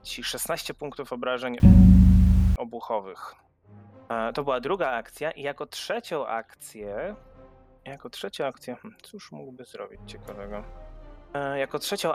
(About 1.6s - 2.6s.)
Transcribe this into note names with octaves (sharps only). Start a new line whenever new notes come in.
D#1 G#1 F#3